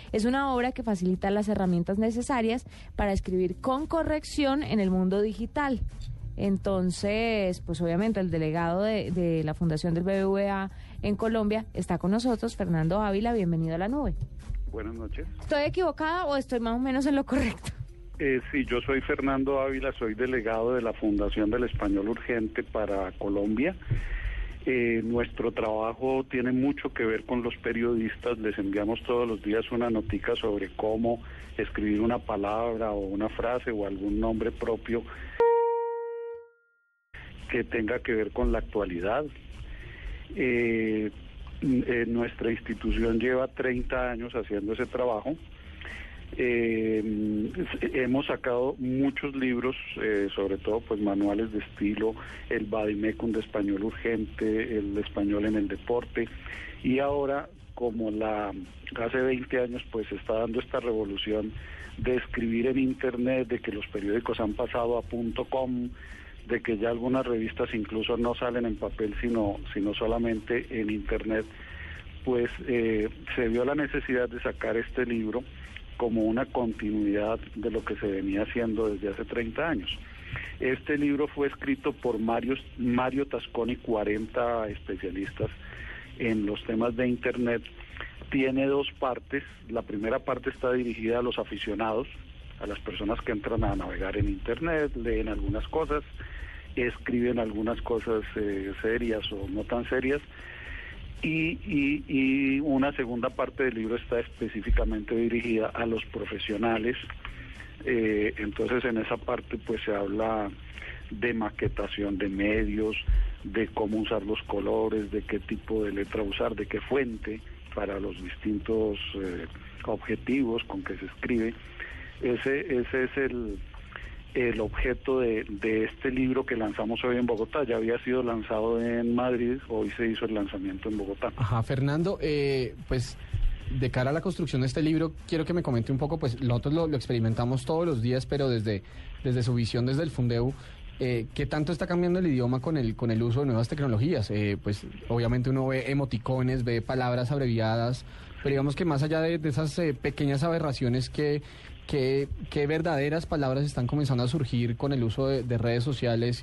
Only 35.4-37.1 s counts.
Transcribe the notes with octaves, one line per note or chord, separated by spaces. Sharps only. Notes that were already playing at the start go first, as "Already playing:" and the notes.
Already playing: A#4